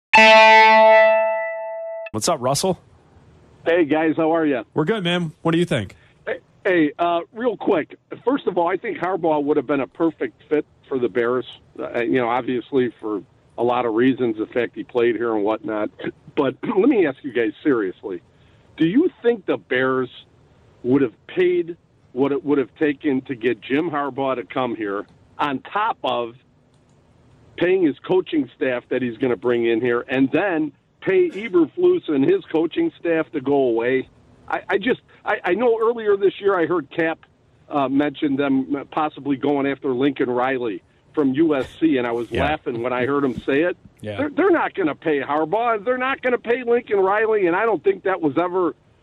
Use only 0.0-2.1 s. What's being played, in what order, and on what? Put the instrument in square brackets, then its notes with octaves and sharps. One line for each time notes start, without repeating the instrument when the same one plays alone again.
[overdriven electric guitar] E5 A5